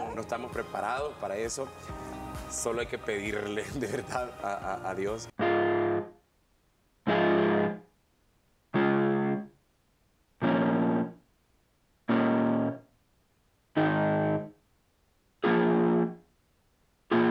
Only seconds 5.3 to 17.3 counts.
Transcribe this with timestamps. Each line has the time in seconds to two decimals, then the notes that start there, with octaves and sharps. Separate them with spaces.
5.39 G#2 G#3 F4
7.07 G#2 F3 G#3 F4 G#4
8.74 C#3 G#3 F4 G#4
10.42 A#2 F3 A#3 C#4
12.09 A#2 A#3 C#4
13.77 G#2 D#3 G#3 D#4
15.44 F3 A#3 F4 G#4
17.11 A#2 A#3 F4 G#4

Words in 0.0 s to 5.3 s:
No estamos preparados para eso. Solo hay que pedirle de verdad a, a- a Dios.